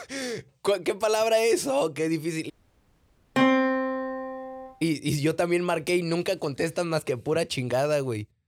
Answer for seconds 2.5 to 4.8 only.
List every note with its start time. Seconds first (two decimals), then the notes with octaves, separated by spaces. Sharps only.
3.36 C4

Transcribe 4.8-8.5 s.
Y, y yo también marqué y nunca contestan más que pura chingada, güey.